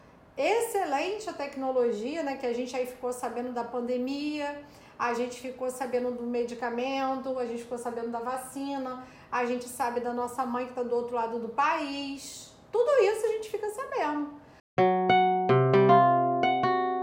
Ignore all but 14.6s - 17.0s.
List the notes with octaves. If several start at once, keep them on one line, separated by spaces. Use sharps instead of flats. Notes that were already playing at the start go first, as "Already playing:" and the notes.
F#3
F#5
C3
G3
F4
F#5
F#4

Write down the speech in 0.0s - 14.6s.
Excelente a tecnologia, né? Que a gente aí ficou sabendo da pandemia, a gente ficou sabendo do medicamento, a gente ficou sabendo da vacina, a gente sabe da nossa mãe que está do outro lado do país. Tudo isso a gente fica sabendo.